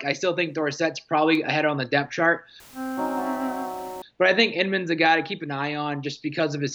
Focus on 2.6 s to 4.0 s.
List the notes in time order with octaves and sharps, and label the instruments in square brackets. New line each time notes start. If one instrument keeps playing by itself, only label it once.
[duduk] C4
[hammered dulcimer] F#3 C#4 D#4
F#4 D5 E5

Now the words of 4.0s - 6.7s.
but I think Inman's a guy to keep an eye on just because of his